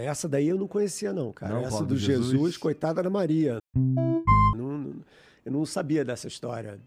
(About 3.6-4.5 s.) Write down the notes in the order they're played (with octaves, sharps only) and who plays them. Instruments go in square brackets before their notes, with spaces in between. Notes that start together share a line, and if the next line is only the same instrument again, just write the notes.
[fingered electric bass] C3
[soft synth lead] E4
[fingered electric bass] G#1 G#3 [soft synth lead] C6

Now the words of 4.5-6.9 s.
Não, não, eu não sabia dessa história.